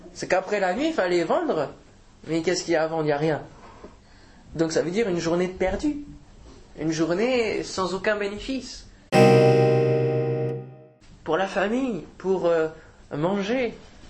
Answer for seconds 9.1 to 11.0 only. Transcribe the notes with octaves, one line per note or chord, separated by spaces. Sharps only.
C2 B2 D#3 G3 C4 G5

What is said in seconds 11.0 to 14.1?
Pour la famille, pour euh, manger.